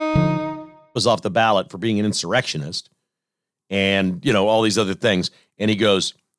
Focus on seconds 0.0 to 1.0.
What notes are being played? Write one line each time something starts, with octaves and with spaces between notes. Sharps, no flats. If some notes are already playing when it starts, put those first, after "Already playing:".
Already playing: D#4
D3 F3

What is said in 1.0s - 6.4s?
is off the ballot for being an insurrectionist and, you know, all these other things. And he goes,